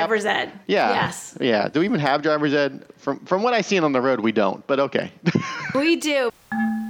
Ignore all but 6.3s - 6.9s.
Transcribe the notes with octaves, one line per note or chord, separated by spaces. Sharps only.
A3